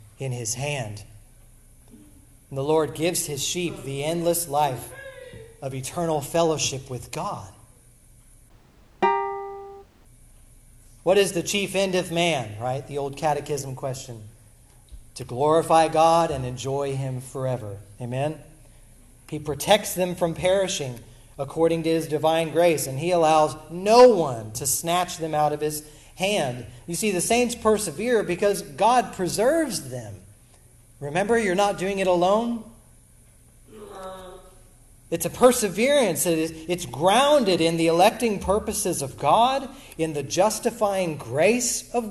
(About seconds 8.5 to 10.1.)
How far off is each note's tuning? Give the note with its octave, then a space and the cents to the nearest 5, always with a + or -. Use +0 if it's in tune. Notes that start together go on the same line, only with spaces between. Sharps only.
G4 +20 A#5 +0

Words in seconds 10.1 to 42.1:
What is the chief end of man, right? The old catechism question. To glorify God and enjoy him forever. Amen? He protects them from perishing according to his divine grace, and he allows no one to snatch them out of his hand. You see, the saints persevere because God preserves them. Remember, you're not doing it alone. It's a perseverance. It is, it's grounded in the electing purposes of God, in the justifying grace of